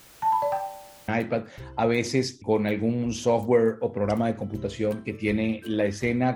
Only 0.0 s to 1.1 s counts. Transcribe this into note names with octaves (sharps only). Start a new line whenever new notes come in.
A5
B5
D5
G5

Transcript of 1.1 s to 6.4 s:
iPad, a veces con algún software o programa de computación que tiene la escena